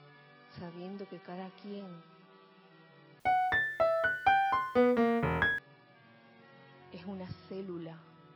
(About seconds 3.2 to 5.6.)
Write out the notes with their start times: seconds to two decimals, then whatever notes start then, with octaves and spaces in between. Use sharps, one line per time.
3.25 F#5
3.52 A6
3.80 E5
4.04 F#6
4.26 G5
4.52 C6
4.75 B3
4.97 A#3
5.23 E1
5.42 G#6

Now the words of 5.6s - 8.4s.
es una célula,